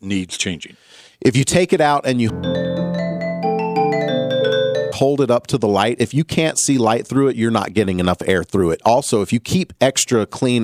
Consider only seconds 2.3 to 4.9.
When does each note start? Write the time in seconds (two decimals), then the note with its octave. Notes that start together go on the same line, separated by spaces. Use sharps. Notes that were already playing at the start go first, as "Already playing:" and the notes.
Already playing: F1 F2 G3
2.44 F2 C5
2.55 D5
2.65 C5
2.77 F3 D5
2.94 D5
2.98 E5
3.10 F3
3.21 E5
3.43 A3 G5
3.59 A5
3.75 D3 G5
3.92 E5
4.01 D5
4.08 B2 C5
4.31 C5
4.41 A4 B4
4.52 C5
4.75 A4 D5